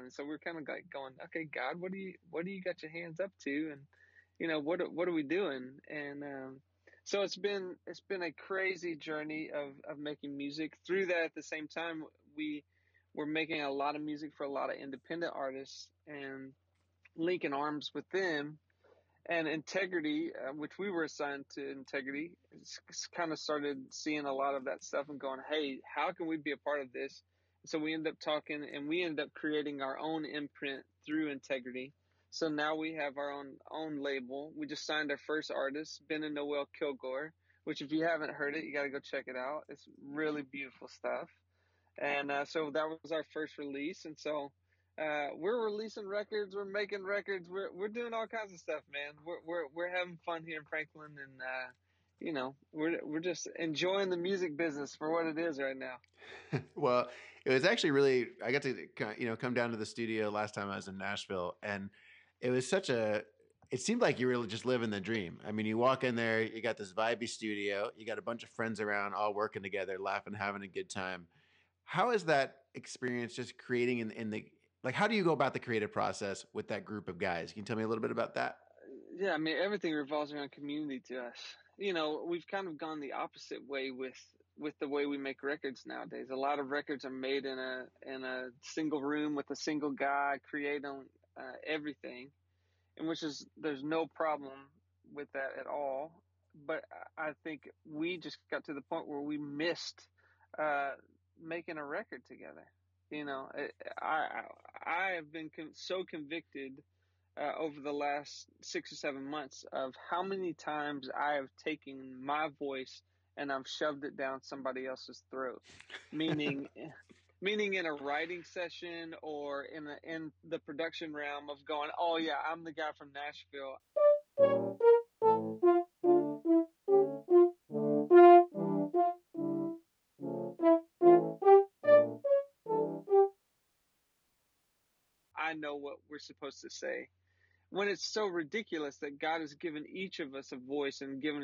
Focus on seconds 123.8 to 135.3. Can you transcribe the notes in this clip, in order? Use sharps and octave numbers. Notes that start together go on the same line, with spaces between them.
D5
A#2 G3 C#4 C#5
A#4
A2 E3 A3 A4
F4
D3 A3 D4 F4
E4
D3 A3 C#4 G4
F4
D3 A3 D4
F4
E3 G3 D4
F4
D3 G3 D4 E4
C#3 F3 A3 C#4
E4
E3 A3 C#4 F4
G4
A#2 A3 D4 D5
C#5
E3 G3 D4 A4
G4